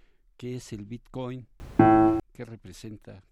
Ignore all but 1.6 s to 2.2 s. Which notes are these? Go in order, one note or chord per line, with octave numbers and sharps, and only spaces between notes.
A2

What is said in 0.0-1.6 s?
¿Qué es el Bitcoin?